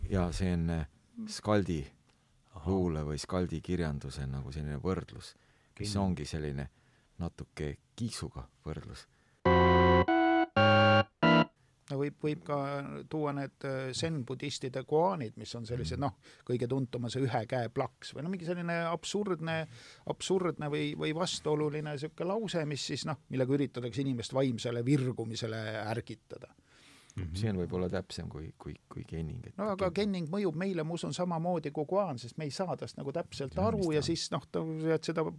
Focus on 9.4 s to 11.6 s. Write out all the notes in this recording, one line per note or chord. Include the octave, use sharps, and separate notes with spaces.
F2 F#4 C5 B5
E4 F#5
G#2 C#5 G5 F6
E3 A#3 D4 E5 B5 F6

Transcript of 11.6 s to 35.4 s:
no võib, võib ka tuua need äh, zen-budistide koaanid, mis on sellised mm. noh, kõige tuntum on see ühe käe plaks või no mingi selline absurdne, absurdne või, või vastuoluline niisugune lause, mis siis noh, millega üritatakse inimest vaimsele virgumisele ärgitada Mm -hmm. see on võib-olla täpsem kui, kui, kui Kenning. no aga Kenning mõjub meile, ma usun, samamoodi kui Guan, sest me ei saa tast nagu täpselt ja, aru ja siis noh, ta jääd seda